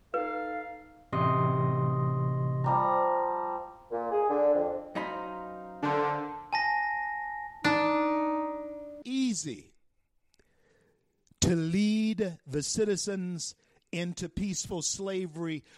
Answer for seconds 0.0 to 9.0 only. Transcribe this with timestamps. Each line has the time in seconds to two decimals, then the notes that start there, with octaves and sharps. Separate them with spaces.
0.14 D#4 A4 B4 F5
1.12 A1 C3 D#5 C6
2.64 F3 G3 A#5
3.91 A#2
4.11 G#4
4.29 D3
4.53 F2
4.95 F#2 D#4 C5 F5 A#5 B5
5.82 D3 A4 A#4 C5
6.53 G#5 A5 A#6
7.64 D4 D#4